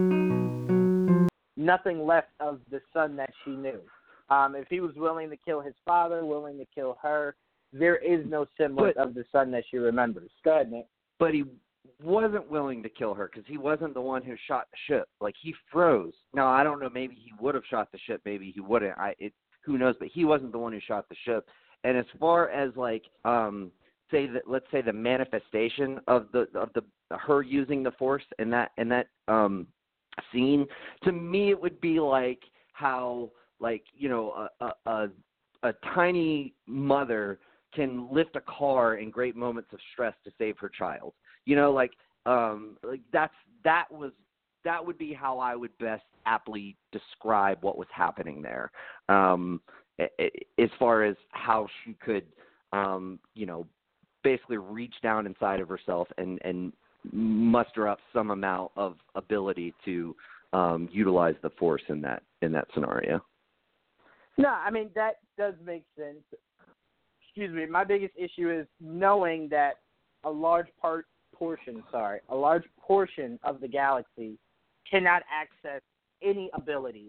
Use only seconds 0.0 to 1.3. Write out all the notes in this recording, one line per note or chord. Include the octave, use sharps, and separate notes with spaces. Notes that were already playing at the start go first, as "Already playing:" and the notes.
Already playing: F#3
D#4
B2
F#3
F3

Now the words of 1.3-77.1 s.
nothing left of the son that she knew. Um, if he was willing to kill his father, willing to kill her, there is no semblance but, of the son that she remembers. Go ahead, Nick. But he wasn't willing to kill her because he wasn't the one who shot the ship. Like he froze. Now I don't know. Maybe he would have shot the ship. Maybe he wouldn't. I it who knows. But he wasn't the one who shot the ship. And as far as like um say that let's say the manifestation of the of the her using the force in that in that um scene to me it would be like how like you know a a a, a tiny mother can lift a car in great moments of stress to save her child you know like um like that's that was that would be how i would best aptly describe what was happening there um as far as how she could um you know basically reach down inside of herself and and muster up some amount of ability to um, utilize the force in that in that scenario. No, I mean that does make sense. Excuse me. My biggest issue is knowing that a large part portion, sorry, a large portion of the galaxy cannot access any ability.